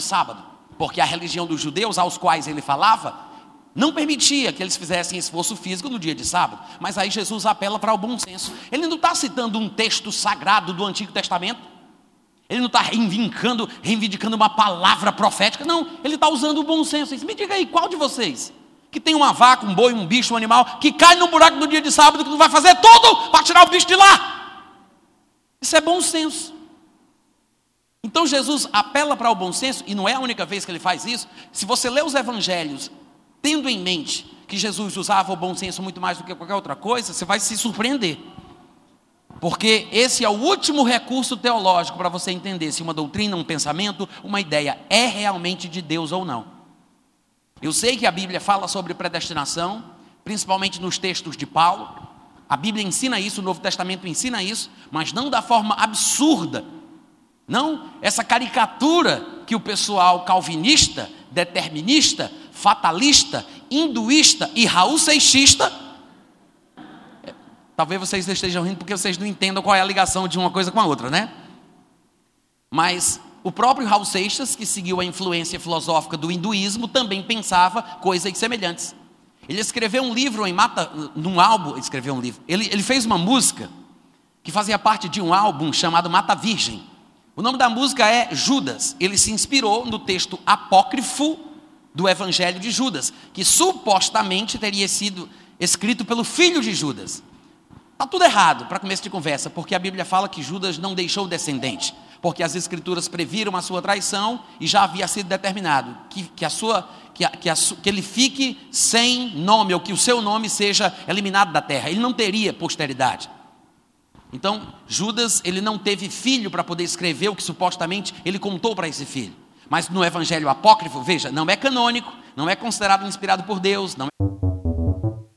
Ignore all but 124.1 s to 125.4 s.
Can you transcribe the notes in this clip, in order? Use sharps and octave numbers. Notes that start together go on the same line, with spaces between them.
G2
F#2
E2
E2
F#2
A2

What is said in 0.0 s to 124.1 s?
sábado? Porque a religião dos judeus, aos quais ele falava, não permitia que eles fizessem esforço físico no dia de sábado. Mas aí Jesus apela para o bom senso. Ele não está citando um texto sagrado do Antigo Testamento. Ele não está reivindicando, reivindicando uma palavra profética, não. Ele está usando o bom senso. Me diga aí, qual de vocês que tem uma vaca, um boi, um bicho, um animal, que cai no buraco no dia de sábado, que não vai fazer tudo para tirar o bicho de lá? Isso é bom senso. Então Jesus apela para o bom senso, e não é a única vez que ele faz isso. Se você lê os evangelhos tendo em mente que Jesus usava o bom senso muito mais do que qualquer outra coisa, você vai se surpreender. Porque esse é o último recurso teológico para você entender se uma doutrina, um pensamento, uma ideia é realmente de Deus ou não. Eu sei que a Bíblia fala sobre predestinação, principalmente nos textos de Paulo. A Bíblia ensina isso, o Novo Testamento ensina isso, mas não da forma absurda. Não essa caricatura que o pessoal calvinista, determinista, fatalista, hinduísta e Raul Seixista. Talvez vocês estejam rindo porque vocês não entendam qual é a ligação de uma coisa com a outra, né? Mas o próprio Raul Seixas, que seguiu a influência filosófica do hinduísmo, também pensava coisas semelhantes. Ele escreveu um livro em Mata, num álbum, escreveu um livro. Ele, ele fez uma música que fazia parte de um álbum chamado Mata Virgem. O nome da música é Judas. Ele se inspirou no texto apócrifo do Evangelho de Judas, que supostamente teria sido escrito pelo filho de Judas. Está tudo errado para começo de conversa, porque a Bíblia fala que Judas não deixou descendente, porque as Escrituras previram a sua traição e já havia sido determinado que, que, a sua, que, a, que, a, que ele fique sem nome, ou que o seu nome seja eliminado da terra. Ele não teria posteridade. Então, Judas, ele não teve filho para poder escrever o que supostamente ele contou para esse filho. Mas no evangelho apócrifo, veja, não é canônico, não é considerado inspirado por Deus, não